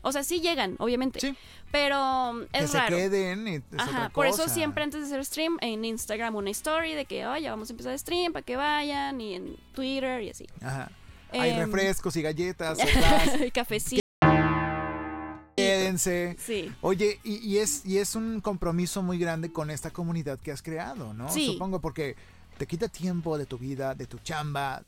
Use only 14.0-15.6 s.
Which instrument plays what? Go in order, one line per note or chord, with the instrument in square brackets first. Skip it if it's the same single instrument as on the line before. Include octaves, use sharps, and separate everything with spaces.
[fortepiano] D#2 A2